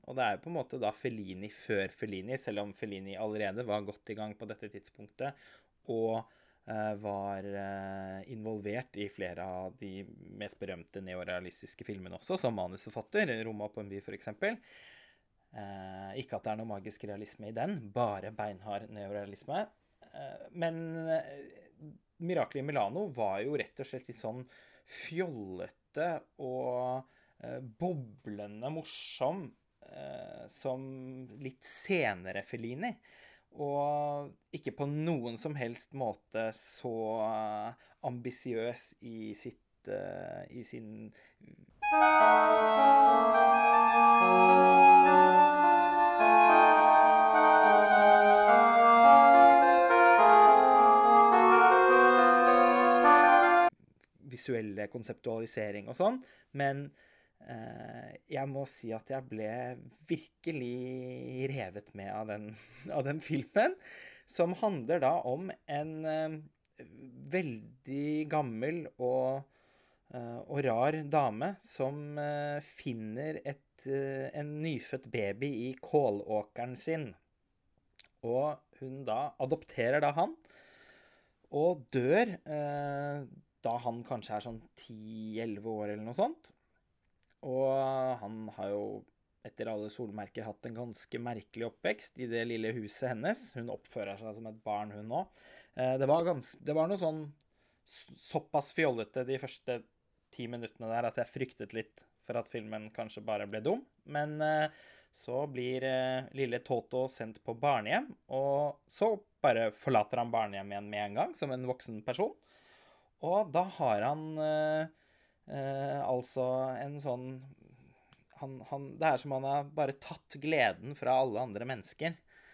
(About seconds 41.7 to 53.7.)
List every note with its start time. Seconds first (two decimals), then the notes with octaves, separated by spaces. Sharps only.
41.83 G#5
41.92 D#4
42.01 F#5
42.20 A3 E5
42.49 A3
42.77 C#4
43.06 A#3
43.34 A#3 G5
43.53 G#5
43.63 A#3
43.72 A5
43.91 A#3 G#5
44.20 F#3
44.48 C#4
44.76 F#3
45.05 D4 A5
45.33 D4
45.62 F4
45.91 F4
46.19 A3 G#5
46.48 D#4 G5
46.76 A3 G5
47.05 A3
47.33 D#4 F#5
47.43 G5
47.52 F#5
47.62 G#3 G5
47.72 F#5
47.82 G5
47.90 G#3 F#5
48.01 G5
48.11 F#5
48.19 G#3 G5
48.30 F#5
48.47 A#3 F5
48.75 A#3
49.04 C#4
49.33 F4
49.61 F4 C5
49.89 F4 A#4
50.18 A3 G#4
50.47 C4
50.75 A#3
51.03 A#3
51.32 F#4 A4
51.51 A#4
51.61 F#4
51.71 C5
51.89 B3
52.17 F4
52.46 B3 C#5
52.75 F4
53.03 D4 D5
53.23 G5
53.31 F4
53.42 F5